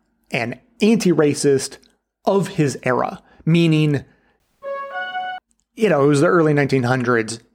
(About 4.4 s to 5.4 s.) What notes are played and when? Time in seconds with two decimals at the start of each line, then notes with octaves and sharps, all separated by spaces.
4.64 C#5
4.94 F#5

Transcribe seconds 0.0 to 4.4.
an anti-racist of his era, meaning,